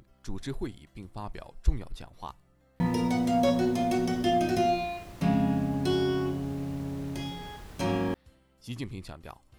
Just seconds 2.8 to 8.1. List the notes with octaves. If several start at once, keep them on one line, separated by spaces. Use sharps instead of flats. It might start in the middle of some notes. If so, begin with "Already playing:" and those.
Already playing: A#2 F3 B3
A#4
F#5
F5
C#5
F#4
F4
F#4
F#4
F4
D#4
F#4
F4
F2 C#3 G#3
F#4
G#4
G#2 F#3 A#3 C#4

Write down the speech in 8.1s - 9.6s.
习近平强调，